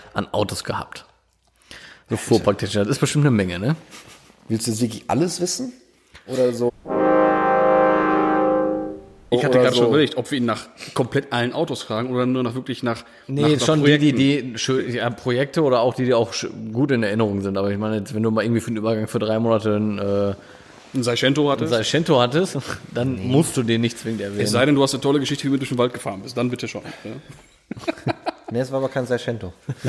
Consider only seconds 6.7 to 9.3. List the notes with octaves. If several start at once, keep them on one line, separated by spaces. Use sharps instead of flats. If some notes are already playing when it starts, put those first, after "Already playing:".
G#2 D#3 F#3 C4 G4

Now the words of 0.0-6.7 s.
an Autos gehabt? So Fuhrpraktiker, das ist bestimmt eine Menge, ne? Willst du jetzt wirklich alles wissen? Oder so?